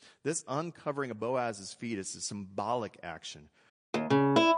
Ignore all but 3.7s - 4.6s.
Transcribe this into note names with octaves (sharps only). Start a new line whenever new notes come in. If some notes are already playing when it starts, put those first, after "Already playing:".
D#2
C#3
E4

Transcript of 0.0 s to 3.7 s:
This uncovering of Boaz's feet is a symbolic action.